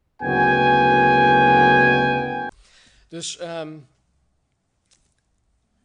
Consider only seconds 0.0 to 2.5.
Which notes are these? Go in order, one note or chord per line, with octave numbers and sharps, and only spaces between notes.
F#1 D2 B3 F#4 G5 G#5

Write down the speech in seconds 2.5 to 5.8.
Dus